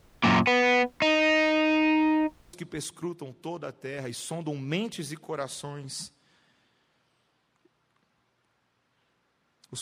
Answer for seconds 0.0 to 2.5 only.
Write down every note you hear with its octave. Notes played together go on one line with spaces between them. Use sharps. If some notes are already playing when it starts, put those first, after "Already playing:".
F#2 A#2
B3
D#4